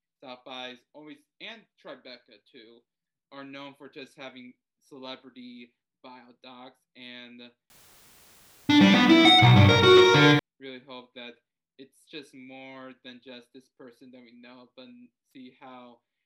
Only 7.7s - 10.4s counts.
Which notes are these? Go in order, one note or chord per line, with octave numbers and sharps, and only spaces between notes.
D4
G3
B3
E4
F#5
B1
G2
A#4
F#4
A#4
D3